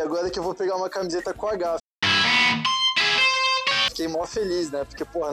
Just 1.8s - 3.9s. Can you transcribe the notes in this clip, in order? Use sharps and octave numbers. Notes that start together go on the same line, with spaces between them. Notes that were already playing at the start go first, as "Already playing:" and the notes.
G2 E4
D#2 B3
C6
E4 G#4
C5
C#5 G5